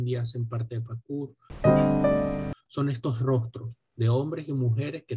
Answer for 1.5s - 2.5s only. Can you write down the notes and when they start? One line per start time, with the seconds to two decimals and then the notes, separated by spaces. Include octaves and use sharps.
1.64 D3 G3 C4 D#5
2.04 D5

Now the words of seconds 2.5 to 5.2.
son estos rostros de hombres y mujeres que